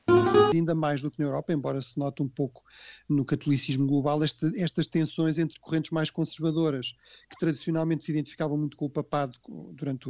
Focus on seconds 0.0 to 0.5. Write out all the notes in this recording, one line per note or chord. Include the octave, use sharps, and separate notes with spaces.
F4
F#4
G4
G#4